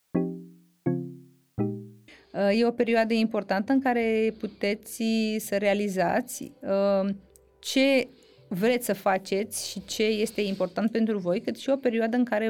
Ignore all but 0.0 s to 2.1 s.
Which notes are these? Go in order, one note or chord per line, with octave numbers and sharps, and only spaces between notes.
F3 C4 D#4 G4
C#3 F3 C4 F4
A#2 G#3 D#4 G4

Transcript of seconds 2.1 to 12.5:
E o perioadă importantă în care puteți să realizați uh, ce vreți să faceți și ce este important pentru voi, cât și o perioadă în care